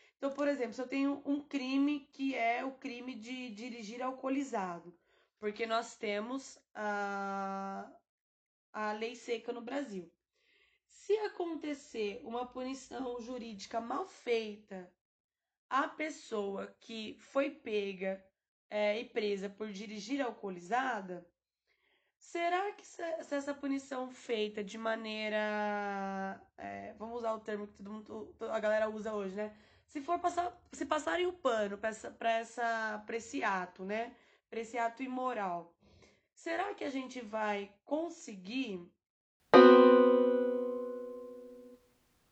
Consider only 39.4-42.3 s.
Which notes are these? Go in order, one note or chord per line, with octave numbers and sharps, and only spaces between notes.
B3 C4 F#4